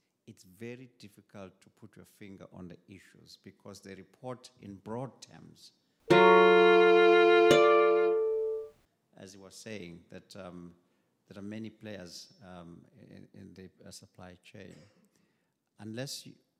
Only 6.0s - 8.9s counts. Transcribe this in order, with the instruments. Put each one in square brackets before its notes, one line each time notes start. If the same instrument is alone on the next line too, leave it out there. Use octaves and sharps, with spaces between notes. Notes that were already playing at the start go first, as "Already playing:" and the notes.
[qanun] F#3 [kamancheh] F4 [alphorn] A4
[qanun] D5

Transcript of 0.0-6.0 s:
it's very difficult to put your finger on the issues because they report in broad terms,